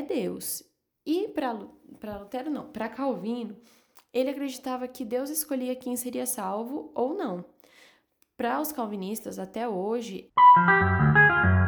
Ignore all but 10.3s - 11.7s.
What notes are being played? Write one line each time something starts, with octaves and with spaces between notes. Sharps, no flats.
B5
F3
G4
F#2
D2
G#4
F4
F#2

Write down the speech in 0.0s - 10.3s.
Deus. E para Lutero, não, para Calvino, ele acreditava que Deus escolhia quem seria salvo ou não. Para os calvinistas, até hoje,